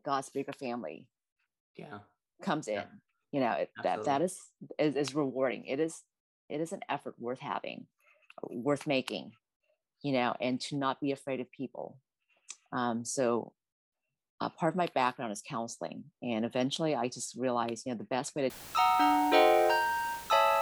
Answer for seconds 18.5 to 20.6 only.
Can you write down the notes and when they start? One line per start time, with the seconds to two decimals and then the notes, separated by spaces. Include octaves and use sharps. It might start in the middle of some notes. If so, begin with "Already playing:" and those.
18.75 F#5 A#5 D#6 E6
18.99 D4 F#5 A#5
19.32 F4 A4 C5 D#5 F#5 G5
19.70 A#5 G6
20.30 C#5 E5 G#5 A5 D#6 E6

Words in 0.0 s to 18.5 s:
God's bigger family yeah comes in. Yeah. You know, it, that that is, is is rewarding. It is it is an effort worth having, worth making, you know, and to not be afraid of people um, so uh, part of my background is counseling. And eventually I just realized, you know, the best way to